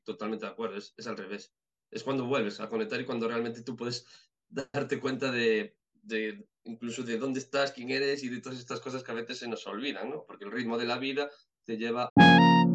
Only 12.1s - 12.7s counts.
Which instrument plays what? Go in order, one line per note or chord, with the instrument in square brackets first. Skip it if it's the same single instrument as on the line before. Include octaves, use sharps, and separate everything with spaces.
[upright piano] C#3 F3 A#3 [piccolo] G#5
[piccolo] A#5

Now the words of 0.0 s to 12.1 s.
totalmente de acuerdo, es, al revés. Es cuando vuelves a conectar y cuando realmente tú puedes darte cuenta de, de incluso de dónde estás, quién eres y de todas estas cosas que a veces se nos olvidan, ¿no? Porque el ritmo de la vida te lleva